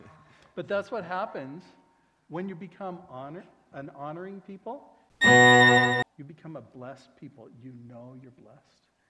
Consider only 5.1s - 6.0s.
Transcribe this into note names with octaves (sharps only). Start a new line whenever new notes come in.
B2 B3 A#6